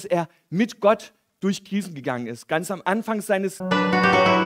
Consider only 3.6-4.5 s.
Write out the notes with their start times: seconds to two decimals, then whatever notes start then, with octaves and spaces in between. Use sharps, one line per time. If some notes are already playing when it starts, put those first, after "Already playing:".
Already playing: F#3
3.71 D4 B4
3.93 F#4
4.03 G4
4.12 F#3 F#4
4.26 E4